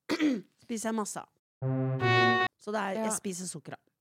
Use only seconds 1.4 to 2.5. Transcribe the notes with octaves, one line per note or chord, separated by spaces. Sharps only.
C3
A#2 F#4